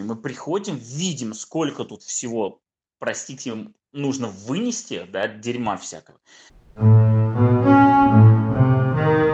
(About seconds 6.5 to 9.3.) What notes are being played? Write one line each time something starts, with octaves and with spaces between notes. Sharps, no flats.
A2
B2
C#4
A2
C3
D#3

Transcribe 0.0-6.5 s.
Мы приходим, видим, сколько тут всего, простите, нужно вынести, да, дерьма всякого.